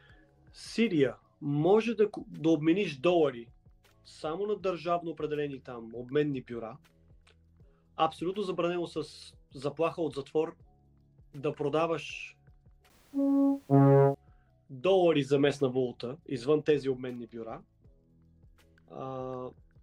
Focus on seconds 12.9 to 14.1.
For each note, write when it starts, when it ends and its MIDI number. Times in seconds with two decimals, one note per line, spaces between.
13.15 13.51 61
13.70 14.08 49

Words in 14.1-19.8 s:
долари за местна валута извън тези обменни бюра. А,